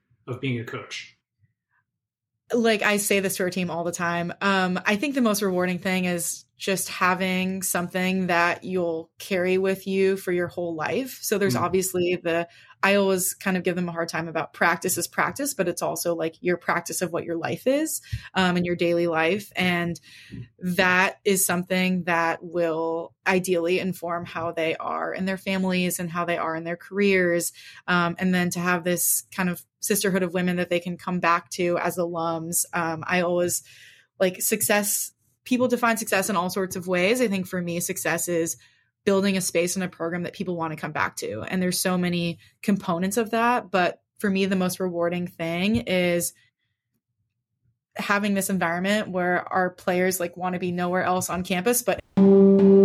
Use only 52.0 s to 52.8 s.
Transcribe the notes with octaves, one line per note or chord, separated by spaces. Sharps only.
G3
G3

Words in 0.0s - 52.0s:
of being a coach? Like I say this to our team all the time. Um, I think the most rewarding thing is just having something that you'll carry with you for your whole life. So there's mm obviously the, I always kind of give them a hard time about practice is practice, but it's also like your practice of what your life is, um, in your daily life. And that is something that will ideally inform how they are in their families and how they are in their careers. Um, and then to have this kind of sisterhood of women that they can come back to as alums. Um, I always like success people define success in all sorts of ways. I think for me, success is building a space and a program that people want to come back to. And there's so many components of that. But for me, the most rewarding thing is having this environment where our players like want to be nowhere else on campus, but